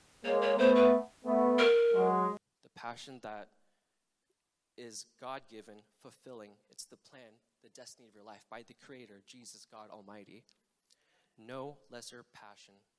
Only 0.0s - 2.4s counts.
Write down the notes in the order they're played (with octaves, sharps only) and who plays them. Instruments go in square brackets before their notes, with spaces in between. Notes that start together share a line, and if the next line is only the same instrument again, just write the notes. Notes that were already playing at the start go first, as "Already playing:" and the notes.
[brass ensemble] G#3 A#3 [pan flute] C#5
[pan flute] C#5
[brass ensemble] A3 B3 [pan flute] C5
[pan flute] B4
[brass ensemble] A3 B3
[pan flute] A#4
[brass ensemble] F#3 G#3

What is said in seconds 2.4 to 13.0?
the passion that is God given, fulfilling, it's the plan, the destiny of your life by the Creator, Jesus, God Almighty, no lesser passion